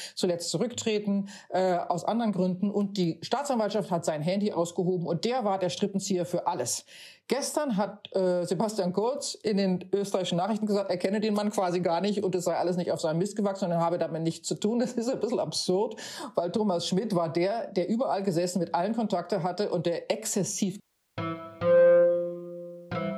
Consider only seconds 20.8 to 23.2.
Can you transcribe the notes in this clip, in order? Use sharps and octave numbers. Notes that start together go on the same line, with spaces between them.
E3
F3
F3
E3